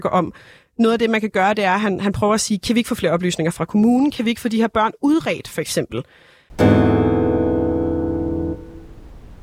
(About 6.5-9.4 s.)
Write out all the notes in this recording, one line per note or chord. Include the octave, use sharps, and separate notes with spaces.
E2 G#2 D3 E3 C4 F#4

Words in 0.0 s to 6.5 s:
gå om. Noget af det, man kan gøre, det er, at han, han prøver at sige, kan vi ikke få flere oplysninger fra kommunen? Kan vi ikke få de her børn udredt, for eksempel?